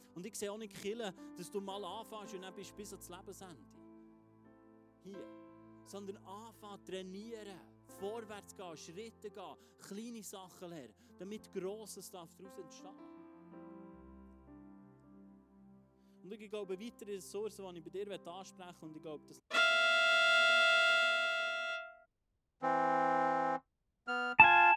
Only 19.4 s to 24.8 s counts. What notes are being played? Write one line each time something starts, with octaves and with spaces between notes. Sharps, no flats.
E5 F5
E3 C4
B3 F6
F4 G#5 A5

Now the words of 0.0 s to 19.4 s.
Und ich sehe auch nicht killen, dass du mal anfängst und dann bist bis ans Lebensende. Hier. Sondern anfangen, trainieren, vorwärts gehen, Schritte gehen, kleine Sachen lernen, damit Grosses daraus entstehen Und ich glaube, weitere Ressourcen, die ich bei dir ansprechen möchte, und ich glaube, das